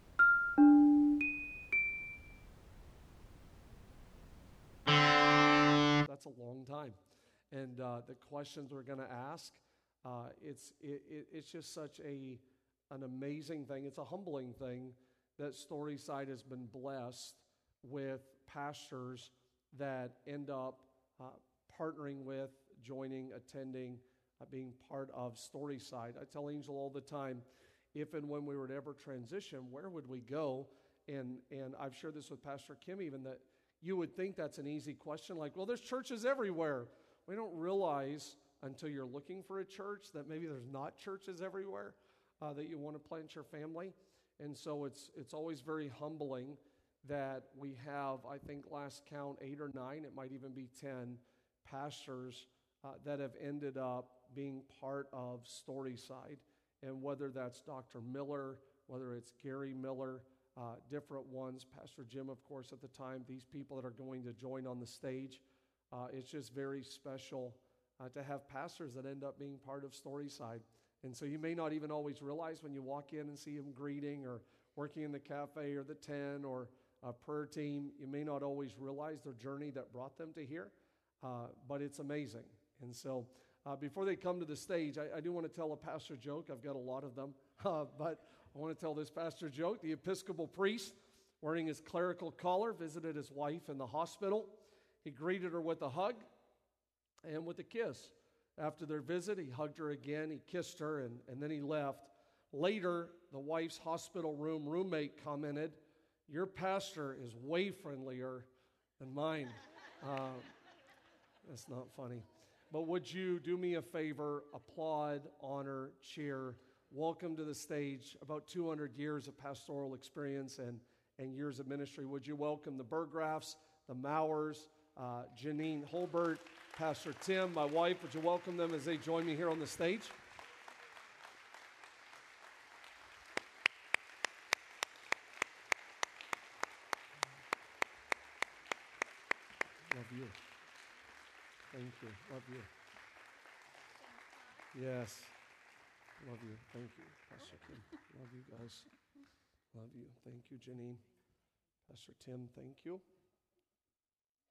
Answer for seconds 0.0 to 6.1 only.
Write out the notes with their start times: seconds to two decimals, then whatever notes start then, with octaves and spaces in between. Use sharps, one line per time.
0.19 F6
0.58 D4
1.21 D#7
1.72 D7
4.88 D3 C4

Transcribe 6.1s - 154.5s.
That's a long time. And uh, the questions we're going to ask, uh, it's, it, it's just such a, an amazing thing. It's a humbling thing that Storyside has been blessed with pastors that end up uh, partnering with, joining, attending, uh, being part of Storyside. I tell Angel all the time if and when we were to ever transition, where would we go? And, and I've shared this with Pastor Kim even, that you would think that's an easy question, like, well, there's churches everywhere. We don't realize until you're looking for a church that maybe there's not churches everywhere uh, that you want to plant your family. And so it's, it's always very humbling that we have, I think, last count, eight or nine, it might even be 10 pastors uh, that have ended up being part of Storyside. And whether that's Dr. Miller, whether it's Gary Miller, uh, different ones. Pastor Jim, of course, at the time, these people that are going to join on the stage. Uh, it's just very special uh, to have pastors that end up being part of Storyside. And so you may not even always realize when you walk in and see them greeting or working in the cafe or the 10 or a prayer team, you may not always realize their journey that brought them to here, uh, but it's amazing. And so uh, before they come to the stage, I, I do want to tell a pastor joke. I've got a lot of them. Uh, but I want to tell this pastor joke. The Episcopal priest, wearing his clerical collar, visited his wife in the hospital. He greeted her with a hug and with a kiss. After their visit, he hugged her again, he kissed her, and, and then he left. Later, the wife's hospital room roommate commented, Your pastor is way friendlier than mine. Uh, that's not funny. But would you do me a favor, applaud, honor, cheer welcome to the stage about 200 years of pastoral experience and, and years of ministry. Would you welcome the Berggrafs, the Mowers, uh, Janine Holbert, Pastor Tim, my wife? Would you welcome them as they join me here on the stage? Love you. Thank you. Love you. Yes. Love you. Thank you, Pastor Kim. Love you guys. Love you. Thank you, Janine. Pastor Tim, thank you.